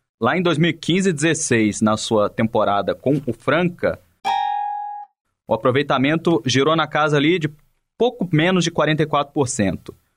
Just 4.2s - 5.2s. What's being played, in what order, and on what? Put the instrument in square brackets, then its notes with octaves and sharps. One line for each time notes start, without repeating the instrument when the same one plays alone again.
[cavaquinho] G5 G#5 A#5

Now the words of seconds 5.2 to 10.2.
o aproveitamento girou na casa ali de pouco menos de 44%.